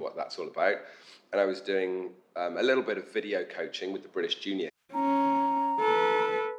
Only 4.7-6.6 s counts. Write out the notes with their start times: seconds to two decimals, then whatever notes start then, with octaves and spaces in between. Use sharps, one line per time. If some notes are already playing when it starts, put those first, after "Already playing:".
4.94 C#4 A#5
5.80 A4 B4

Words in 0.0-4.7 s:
what that's all about, and I was doing um, a little bit of video coaching with the British junior